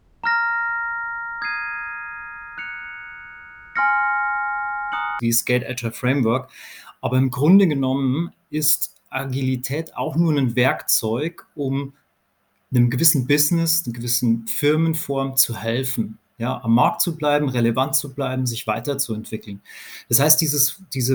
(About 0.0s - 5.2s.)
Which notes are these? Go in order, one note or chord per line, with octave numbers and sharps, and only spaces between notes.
A#5 F6 A#6
D#6 G#6 C7 D#7
F#6 C#7 F7
G#5 C6 F6 A#6 C#7
A#5 D#6 F#6 C#7 F#7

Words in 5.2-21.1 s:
wie Skate Agile Framework. Aber im Grunde genommen ist Agilität auch nur ein Werkzeug, um einem gewissen Business, einer gewissen Firmenform zu helfen. Ja, am Markt zu bleiben, relevant zu bleiben, sich weiterzuentwickeln. Das heißt, dieses, dieser